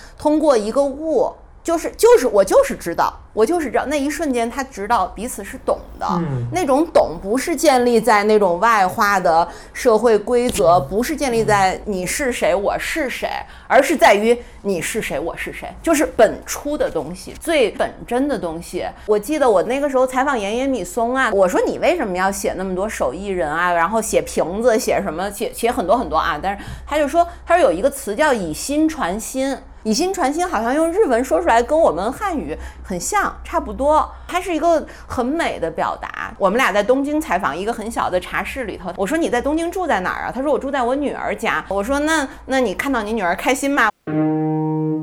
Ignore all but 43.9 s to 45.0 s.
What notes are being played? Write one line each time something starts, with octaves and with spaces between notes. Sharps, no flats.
D#3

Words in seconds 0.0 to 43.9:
通过一个物，就是就是我就是知道，我就是知道那一瞬间他知道彼此是懂的，嗯那种懂不是建立在那种外化的社会规则，不是建立在你是谁我是谁，而是在于你是谁我是谁，就是本初的东西，最本真的东西。我记得我那个时候采访岩野米松啊，我说你为什么要写那么多手艺人啊，然后写瓶子，写什么，写写很多很多啊，但是他就说，他说有一个词叫以心传心。以心传心好像用日文说出来跟我们汉语很像，差不多。它是一个很美的表达。我们俩在东京采访一个很小的茶室里头，我说你在东京住在哪儿啊？他说我住在我女儿家。我说那那你看到你女儿开心吗？